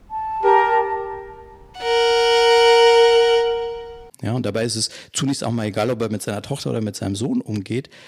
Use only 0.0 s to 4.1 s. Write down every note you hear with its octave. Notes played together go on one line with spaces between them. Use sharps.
A5
G4 A#4
A#4 F#5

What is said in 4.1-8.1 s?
Ja, und dabei ist es zunächst auch mal egal, ob er mit seiner Tochter oder mit seinem Sohn umgeht.